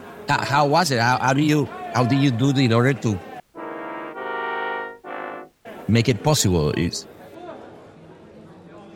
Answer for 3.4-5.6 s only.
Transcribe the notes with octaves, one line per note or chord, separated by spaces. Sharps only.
C#2 D#3 F3 A#3 E4
G#2 C3 F#4 G4 A#4
G#1 E2 C4 D4 F4 F#4